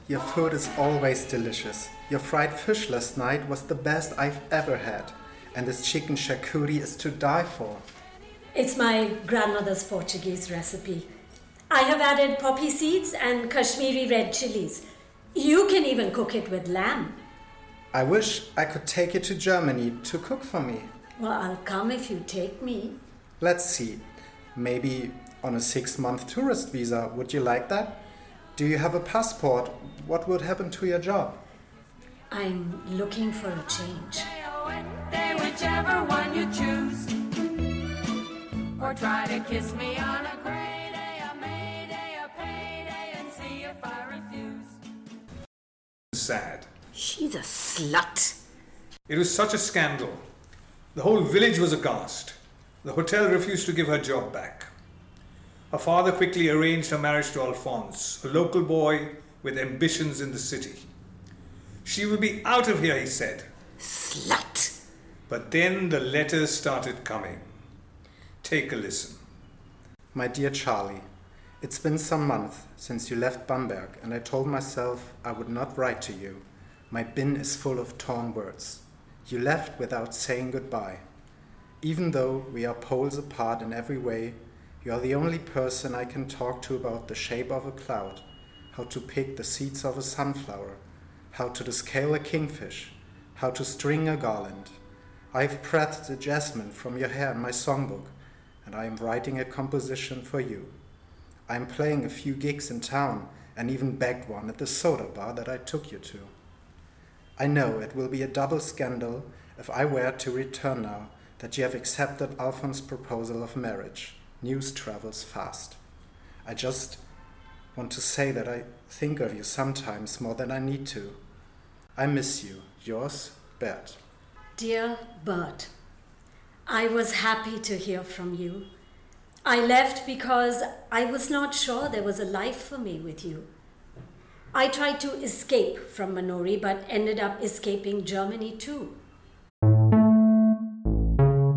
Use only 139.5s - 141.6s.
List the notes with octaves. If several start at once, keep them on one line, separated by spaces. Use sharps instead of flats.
A2
A3
A1
C#3